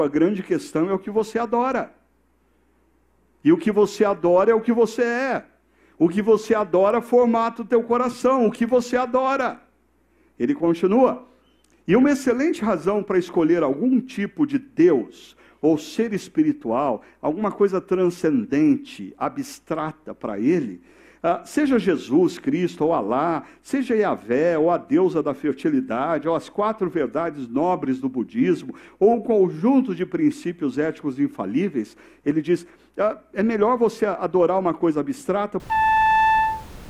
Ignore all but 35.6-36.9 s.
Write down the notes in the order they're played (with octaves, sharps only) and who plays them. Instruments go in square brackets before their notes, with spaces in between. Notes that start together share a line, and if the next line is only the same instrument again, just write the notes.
[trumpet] A5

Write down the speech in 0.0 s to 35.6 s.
A grande questão é o que você adora. E o que você adora é o que você é. O que você adora formata o teu coração. O que você adora. Ele continua. E uma excelente razão para escolher algum tipo de Deus ou ser espiritual, alguma coisa transcendente, abstrata para ele, ah, seja Jesus Cristo ou Alá, seja Yahvé ou a deusa da fertilidade, ou as quatro verdades nobres do budismo, ou um conjunto de princípios éticos infalíveis, ele diz: ah, é melhor você adorar uma coisa abstrata,